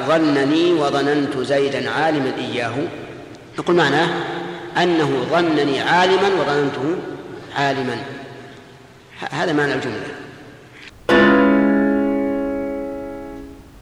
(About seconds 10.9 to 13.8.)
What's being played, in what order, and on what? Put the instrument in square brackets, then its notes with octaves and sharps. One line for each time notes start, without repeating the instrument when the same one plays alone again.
[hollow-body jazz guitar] G#3 F4 B4 [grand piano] C#4 E4 A6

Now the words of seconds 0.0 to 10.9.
ظنني وظننت زيدا عالما إياه نقول معناه أنه ظنني عالما وظننته عالما. هذا معنى الجملة.